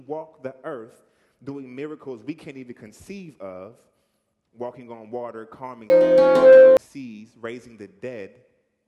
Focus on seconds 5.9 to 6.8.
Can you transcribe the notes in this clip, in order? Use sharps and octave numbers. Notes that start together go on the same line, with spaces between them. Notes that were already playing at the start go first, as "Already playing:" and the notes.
Already playing: F3 D#4
C3
C#4
A3 C4
C4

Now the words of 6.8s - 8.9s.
seas, raising the dead,